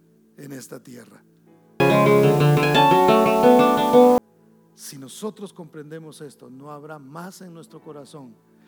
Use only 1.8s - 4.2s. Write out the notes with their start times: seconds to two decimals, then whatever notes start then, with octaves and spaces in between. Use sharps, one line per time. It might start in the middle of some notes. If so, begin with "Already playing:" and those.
Already playing: C#3 F3 G#5 B5
1.90 G#3
2.06 G#3
2.23 D3
2.40 D3
2.57 D3
2.63 G#5
2.75 C#4 A5
2.91 F#3
3.08 A3
3.26 A3
3.43 B3
3.59 D4
3.77 D4
3.93 B3